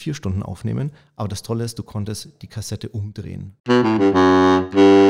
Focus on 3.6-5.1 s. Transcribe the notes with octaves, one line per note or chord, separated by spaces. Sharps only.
B2
A2
G2
F#2
G2